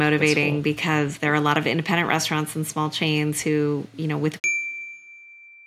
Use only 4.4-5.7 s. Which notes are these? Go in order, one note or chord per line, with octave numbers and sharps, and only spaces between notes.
D7